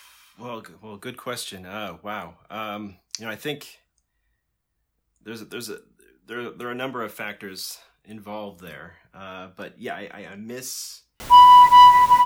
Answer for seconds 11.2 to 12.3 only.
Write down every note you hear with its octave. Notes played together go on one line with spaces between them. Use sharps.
B5
B5
B5